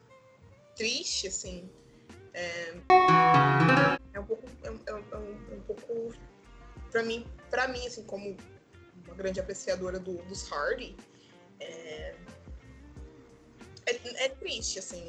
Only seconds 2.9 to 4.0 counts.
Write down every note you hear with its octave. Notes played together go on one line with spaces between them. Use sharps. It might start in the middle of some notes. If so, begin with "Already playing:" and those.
Already playing: F#4
E3
C#3
E3
C4
C#4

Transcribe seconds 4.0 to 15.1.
é um pouco. É, é, é um, um, pouco. Pra mim, pra mim, assim, como uma grande apreciadora do, dos Hardy, é, é, é, triste, assim.